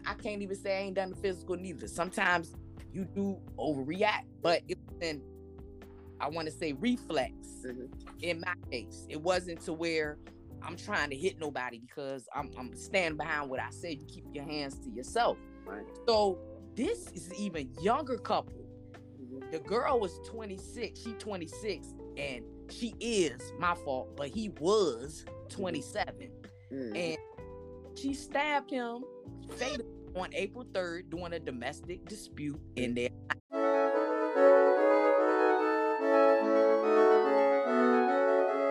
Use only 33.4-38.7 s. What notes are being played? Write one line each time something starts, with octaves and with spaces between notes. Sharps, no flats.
C#4 E4 A4 E5
F#5
G#5
C#5
D#4 A4 B4
A4
B4
C#4 F#4 A4 C#5
B4
B4
B4
D#4 G#4 C#5
B4
C#5
D#4 F#4 A4
B4
G#5
F#5
D#4 A4 A5
C#4 E4 A4 A5
G#5
A5
A3 C#4 E4
C#6
C#6
A3 D#4 F#4 A4 D#6
C#6
B5
C#4 G#4 A5
C#6
F#5
B3 F#4 A4 E5
F#5
G#5
C#4 F#4 A4 F#5
E5
D#5
C#4 G#4 E5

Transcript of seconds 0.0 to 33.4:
I can't even say I ain't done the physical neither. Sometimes you do overreact, but it's been, I want to say reflex mm-hmm. in my case. It wasn't to where I'm trying to hit nobody because I'm, I'm standing behind what I said. You keep your hands to yourself. Right. So this is even younger couple. Mm-hmm. The girl was 26. She 26, and she is my fault, but he was 27, mm-hmm. and she stabbed him fatally on April 3rd during a domestic dispute in their